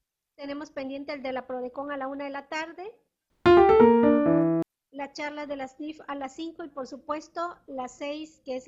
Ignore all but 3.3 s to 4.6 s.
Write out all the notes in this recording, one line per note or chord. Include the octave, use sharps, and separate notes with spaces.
F4
G4
A4
A#3 A#4
D4
E3